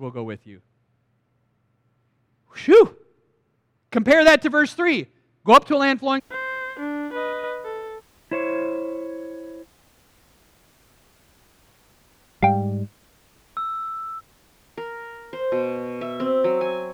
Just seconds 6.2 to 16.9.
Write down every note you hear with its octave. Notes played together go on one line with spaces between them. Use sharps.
C5
D4
B4 D#5
A4
E4 C5 C#5
G#2 G3 F5 G5
E6
A#4
C5
B2
E5
C4
F#3
G#5